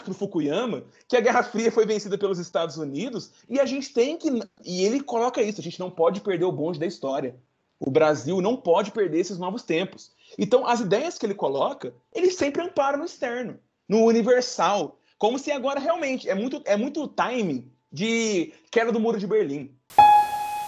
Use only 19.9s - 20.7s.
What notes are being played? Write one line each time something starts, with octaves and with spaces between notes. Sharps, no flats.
G#5